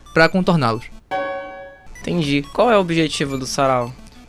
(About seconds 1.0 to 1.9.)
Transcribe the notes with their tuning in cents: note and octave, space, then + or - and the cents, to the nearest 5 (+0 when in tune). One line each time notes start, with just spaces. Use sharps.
C#5 +0 F#5 +45